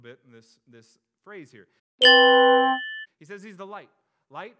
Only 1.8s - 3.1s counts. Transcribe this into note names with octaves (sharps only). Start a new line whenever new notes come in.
C4 B4 A6 F#7 G7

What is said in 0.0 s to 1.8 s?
bit in this, this phrase here.